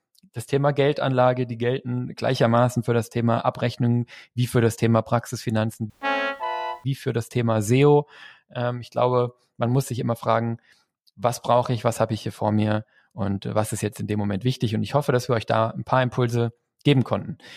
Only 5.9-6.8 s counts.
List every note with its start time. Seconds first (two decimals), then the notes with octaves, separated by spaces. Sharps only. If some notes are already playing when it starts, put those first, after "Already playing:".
6.03 A3 C4 C#4
6.39 F4 B4 E5 A5 B5